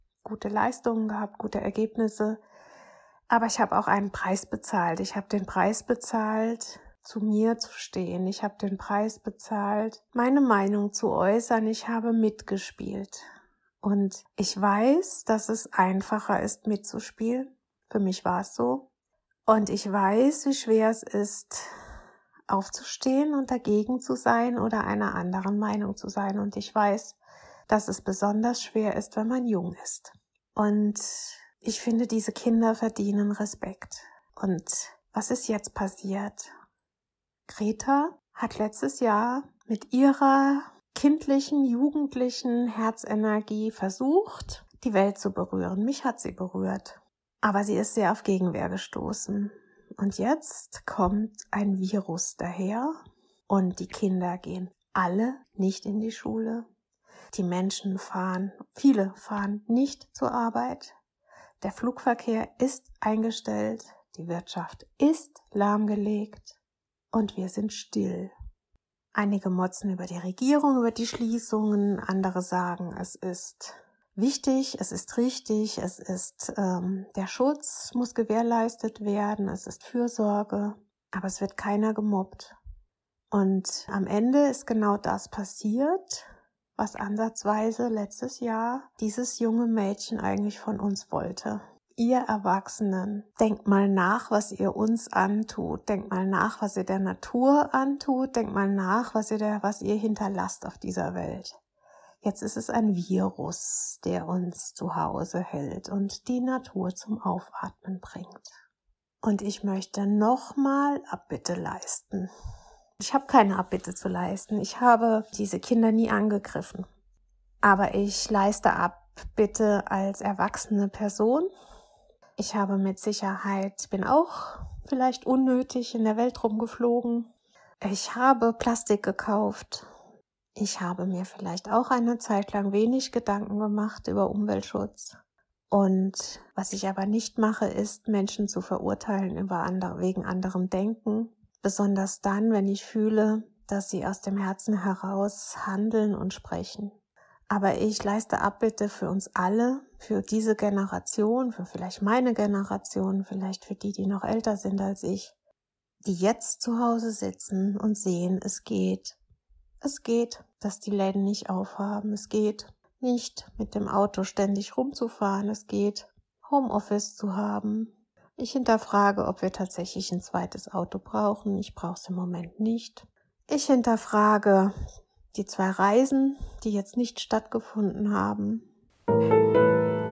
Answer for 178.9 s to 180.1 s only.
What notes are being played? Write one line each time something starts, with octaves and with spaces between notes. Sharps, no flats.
A2 E3 A#4
A4
A2 E3 B4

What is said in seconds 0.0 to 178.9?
gute Leistungen gehabt, gute Ergebnisse. Aber ich habe auch einen Preis bezahlt. Ich habe den Preis bezahlt, zu mir zu stehen. Ich habe den Preis bezahlt, meine Meinung zu äußern. Ich habe mitgespielt. Und ich weiß, dass es einfacher ist, mitzuspielen, für mich war es so. Und ich weiß, wie schwer es ist, aufzustehen und dagegen zu sein oder einer anderen Meinung zu sein. Und ich weiß, dass es besonders schwer ist, wenn man jung ist. Und ich finde, diese Kinder verdienen Respekt. Und was ist jetzt passiert? Greta hat letztes Jahr mit ihrer kindlichen, jugendlichen Herzenergie versucht, die Welt zu berühren. Mich hat sie berührt. Aber sie ist sehr auf Gegenwehr gestoßen. Und jetzt kommt ein Virus daher und die Kinder gehen alle nicht in die Schule. Die Menschen fahren, viele fahren nicht zur Arbeit. Der Flugverkehr ist eingestellt. Die Wirtschaft ist lahmgelegt. Und wir sind still. Einige motzen über die Regierung, über die Schließungen, andere sagen, es ist wichtig, es ist richtig, es ist ähm, der Schutz muss gewährleistet werden, es ist Fürsorge, aber es wird keiner gemobbt. Und am Ende ist genau das passiert, was ansatzweise letztes Jahr dieses junge Mädchen eigentlich von uns wollte ihr Erwachsenen, denkt mal nach, was ihr uns antut. Denkt mal nach, was ihr der Natur antut. Denkt mal nach, was ihr, der, was ihr hinterlasst auf dieser Welt. Jetzt ist es ein Virus, der uns zu Hause hält und die Natur zum Aufatmen bringt. Und ich möchte nochmal Abbitte leisten. Ich habe keine Abbitte zu leisten. Ich habe diese Kinder nie angegriffen. Aber ich leiste Abbitte als erwachsene Person ich habe mit Sicherheit, bin auch vielleicht unnötig in der Welt rumgeflogen. Ich habe Plastik gekauft. Ich habe mir vielleicht auch eine Zeit lang wenig Gedanken gemacht über Umweltschutz. Und was ich aber nicht mache, ist, Menschen zu verurteilen über andere, wegen anderem Denken. Besonders dann, wenn ich fühle, dass sie aus dem Herzen heraus handeln und sprechen. Aber ich leiste Abbitte für uns alle, für diese Generation, für vielleicht meine Generation, vielleicht für die, die noch älter sind als ich, die jetzt zu Hause sitzen und sehen, es geht. Es geht, dass die Läden nicht aufhaben. Es geht nicht mit dem Auto ständig rumzufahren. Es geht, Homeoffice zu haben. Ich hinterfrage, ob wir tatsächlich ein zweites Auto brauchen. Ich brauche es im Moment nicht. Ich hinterfrage die zwei Reisen, die jetzt nicht stattgefunden haben.